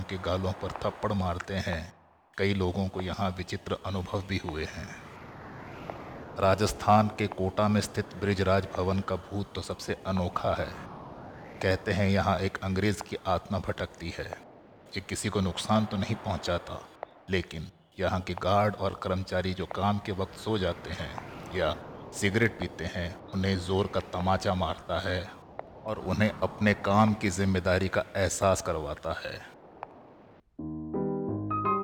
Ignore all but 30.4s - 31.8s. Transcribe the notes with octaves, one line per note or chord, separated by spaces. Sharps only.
D#2
D#3 G3 B3
G#1
D#6
G3 C6 D#6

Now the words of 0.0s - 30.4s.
के गालों पर थप्पड़ मारते हैं, कई लोगों को यहाँ विचित्र अनुभव भी हुए हैं। राजस्थान के कोटा में स्थित ब्रिजराज भवन का भूत तो सबसे अनोखा है। कहते हैं यहाँ एक अंग्रेज़ की आत्मा भटकती है, ये किसी को नुकसान तो नहीं पहुँचाता, लेकिन यहाँ के गार्ड और कर्मचारी जो काम के वक्त सो जाते हैं या सिगरेट पीते हैं, उन्हें ज़ोर का तमाचा मारता है और उन्हें अपने काम की ज़िम्मेदारी का एहसास करवाता है।